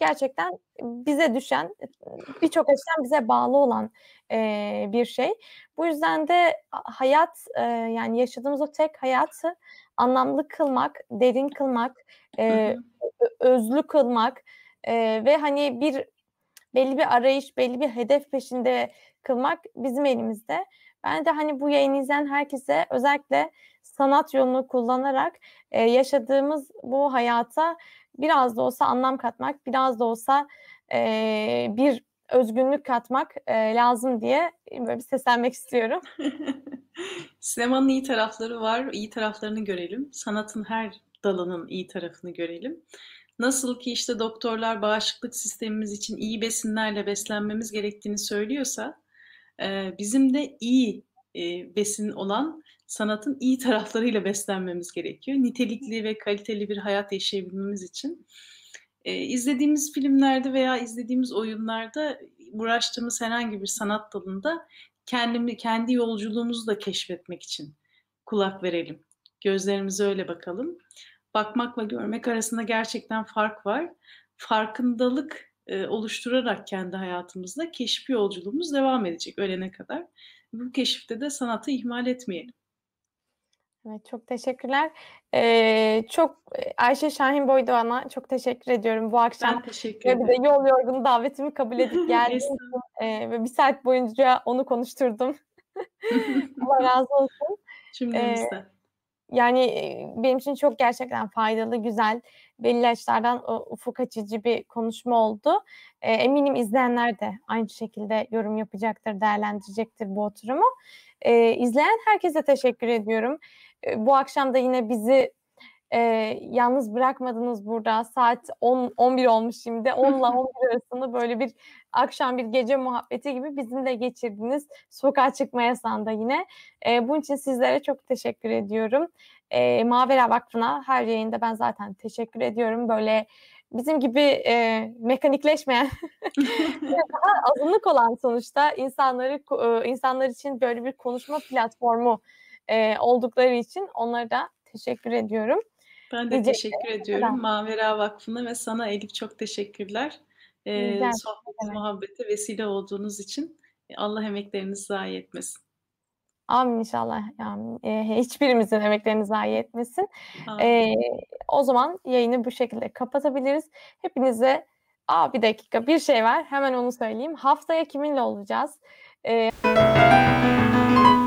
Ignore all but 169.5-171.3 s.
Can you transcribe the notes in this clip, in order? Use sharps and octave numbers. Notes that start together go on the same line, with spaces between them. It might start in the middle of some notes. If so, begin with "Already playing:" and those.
A3 B4
E5
C2
C2 F5
B3 G5
C2
B3
A2
B3
B3
C6
B5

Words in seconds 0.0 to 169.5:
gerçekten bize düşen, birçok açıdan bize bağlı olan e, bir şey. Bu yüzden de hayat, e, yani yaşadığımız o tek hayatı anlamlı kılmak, derin kılmak, e, özlü kılmak e, ve hani bir belli bir arayış, belli bir hedef peşinde kılmak bizim elimizde. Ben de hani bu yayını izleyen herkese özellikle sanat yolunu kullanarak e, yaşadığımız bu hayata biraz da olsa anlam katmak, biraz da olsa e, bir özgünlük katmak e, lazım diye böyle bir seslenmek istiyorum. Sinemanın iyi tarafları var, iyi taraflarını görelim. Sanatın her dalının iyi tarafını görelim. Nasıl ki işte doktorlar bağışıklık sistemimiz için iyi besinlerle beslenmemiz gerektiğini söylüyorsa, e, bizim de iyi e, besin olan sanatın iyi taraflarıyla beslenmemiz gerekiyor. Nitelikli ve kaliteli bir hayat yaşayabilmemiz için. E, izlediğimiz filmlerde veya izlediğimiz oyunlarda uğraştığımız herhangi bir sanat dalında kendimi, kendi yolculuğumuzu da keşfetmek için kulak verelim. Gözlerimize öyle bakalım. Bakmakla görmek arasında gerçekten fark var. Farkındalık e, oluşturarak kendi hayatımızda keşif yolculuğumuz devam edecek ölene kadar. Bu keşifte de sanatı ihmal etmeyelim. Evet çok teşekkürler. Ee, çok Ayşe Şahin Boydoğan'a çok teşekkür ediyorum bu akşam. Ben teşekkür ederim. Bir de yol yorgunu davetimi kabul edip geldiğim e, ve bir saat boyunca onu konuşturdum. Allah razı olsun. Cümlemizden. Ee, yani benim için çok gerçekten faydalı, güzel, belli açılardan ufuk açıcı bir konuşma oldu. E, eminim izleyenler de aynı şekilde yorum yapacaktır, değerlendirecektir bu oturumu. E, izleyen herkese teşekkür ediyorum. E, bu akşam da yine bizi e, yalnız bırakmadınız burada. Saat 10 11 olmuş şimdi. 10 ile 11 arasında böyle bir akşam bir gece muhabbeti gibi bizimle geçirdiniz. Sokağa çıkma yasağında yine. E, bunun için sizlere çok teşekkür ediyorum. E, Mavera Vakfı'na her yayında ben zaten teşekkür ediyorum. Böyle bizim gibi e, mekanikleşmeyen daha azınlık olan sonuçta insanları e, insanlar için böyle bir konuşma platformu e, oldukları için onlara da teşekkür ediyorum. Ben de Rica teşekkür ediyorum. Mavera Vakfı'na ve sana Elif çok teşekkürler. Ee, sohbet, muhabbete vesile olduğunuz için Allah emeklerinizi zayi etmesin. Amin inşallah. Yani, e, hiçbirimizin emeklerini zayi etmesin. E, o zaman yayını bu şekilde kapatabiliriz. Hepinize Aa bir dakika bir şey var hemen onu söyleyeyim. Haftaya kiminle olacağız? E,